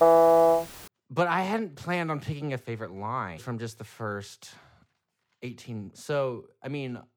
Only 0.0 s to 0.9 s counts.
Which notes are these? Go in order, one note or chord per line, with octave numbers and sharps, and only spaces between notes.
E3